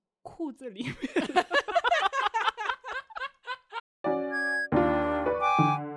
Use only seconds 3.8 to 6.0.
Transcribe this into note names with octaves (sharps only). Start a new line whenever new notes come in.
C#4 F#4 D5
G#6
D#2 D4 F4
B4 D5 C#6
G5 G#5 D6
D3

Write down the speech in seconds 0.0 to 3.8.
裤子里面。”